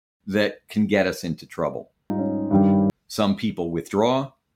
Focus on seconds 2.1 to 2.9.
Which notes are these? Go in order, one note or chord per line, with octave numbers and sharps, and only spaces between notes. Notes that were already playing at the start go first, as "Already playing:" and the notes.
Already playing: G#2 G3 D#4 F4
C#4
G2 D#3 G3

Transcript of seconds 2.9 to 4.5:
Some people withdraw,